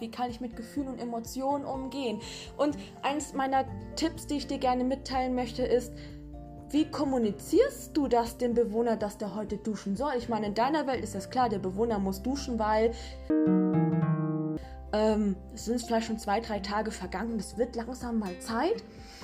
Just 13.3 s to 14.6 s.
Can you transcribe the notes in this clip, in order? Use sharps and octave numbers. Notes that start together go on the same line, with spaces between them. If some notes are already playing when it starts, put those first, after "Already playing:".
Already playing: A#3 D#4
F#3
E3
E3
D#3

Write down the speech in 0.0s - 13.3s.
wie kann ich mit Gefühlen und Emotionen umgehen. Und eins meiner Tipps, die ich dir gerne mitteilen möchte, ist, wie kommunizierst du das dem Bewohner, dass der heute duschen soll? Ich meine, in deiner Welt ist das klar, der Bewohner muss duschen, weil